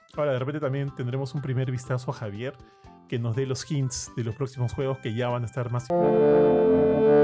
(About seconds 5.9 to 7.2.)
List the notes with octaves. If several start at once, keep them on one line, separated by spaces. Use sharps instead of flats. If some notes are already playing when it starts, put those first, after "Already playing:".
Already playing: F3
D3 A3
D3
F3
F2
F2
D3
D3
D3